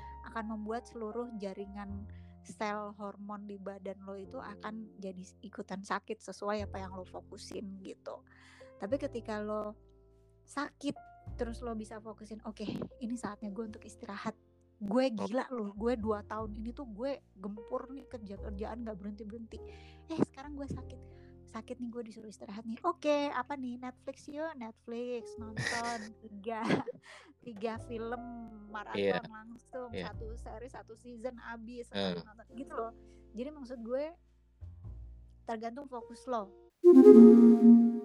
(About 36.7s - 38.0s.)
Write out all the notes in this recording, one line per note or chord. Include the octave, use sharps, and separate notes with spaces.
F4
C4
G#4
A#3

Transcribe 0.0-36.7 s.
akan membuat seluruh jaringan sel hormon di badan lo itu akan jadi ikutan sakit sesuai apa yang lo fokusin gitu. Tapi ketika lo sakit terus lo bisa fokusin oke ini saatnya gue untuk istirahat. Gue gila loh gue dua tahun ini tuh gue gempur nih kerja kerjaan gak berhenti berhenti eh sekarang gue sakit sakit nih gue disuruh istirahat nih. Oke apa nih? Netflix yuk Netflix. Nonton tiga tiga film maraton Iya. langsung. Iya. satu series satu season abis sekali nonton. Gitu loh. Jadi maksud gue tergantung fokus lo.